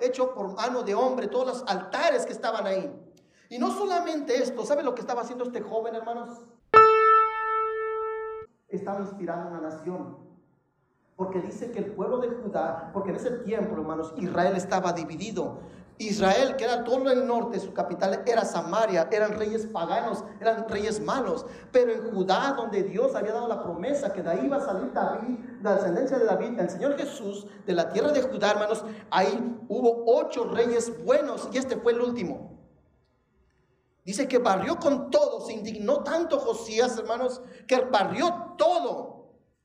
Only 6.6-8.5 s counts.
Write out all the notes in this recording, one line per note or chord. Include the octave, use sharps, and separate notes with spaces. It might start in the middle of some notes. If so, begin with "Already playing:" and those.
A4 E6